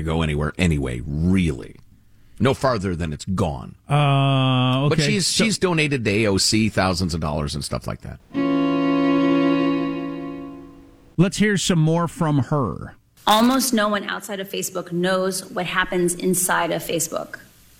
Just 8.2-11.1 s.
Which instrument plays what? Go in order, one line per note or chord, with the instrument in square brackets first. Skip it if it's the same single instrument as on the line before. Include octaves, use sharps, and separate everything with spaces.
[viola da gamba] E3 C#4 F4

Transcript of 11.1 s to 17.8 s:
Let's hear some more from her. Almost no one outside of Facebook knows what happens inside of Facebook.